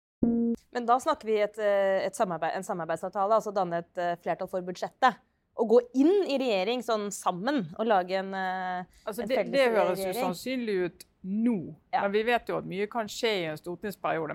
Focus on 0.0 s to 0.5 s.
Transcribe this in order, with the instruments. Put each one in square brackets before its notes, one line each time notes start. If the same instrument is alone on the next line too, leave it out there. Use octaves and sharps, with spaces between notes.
[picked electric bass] A#3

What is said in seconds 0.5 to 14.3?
Men da snakker vi et, eh, et samarbeid, en samarbeidsavtale, altså danne et eh, flertall for budsjettet. Og gå inn i regjering sånn sammen og lage en eh, Altså, En det, felles det høres jo sannsynlig ut nå. Ja. Men vi vet jo at mye kan skje i en stortingsperiode.